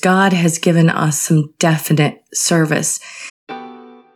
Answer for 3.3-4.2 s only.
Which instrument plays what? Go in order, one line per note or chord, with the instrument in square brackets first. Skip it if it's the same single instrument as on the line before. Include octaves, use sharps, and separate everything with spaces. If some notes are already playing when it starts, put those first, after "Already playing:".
[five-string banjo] B3 F#4 G4 A4